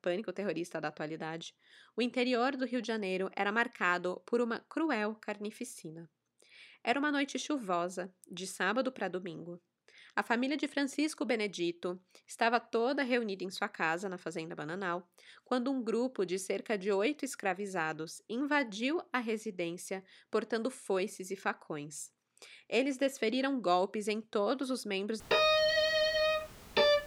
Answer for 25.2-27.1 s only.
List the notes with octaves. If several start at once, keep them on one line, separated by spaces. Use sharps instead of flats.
D#5
D5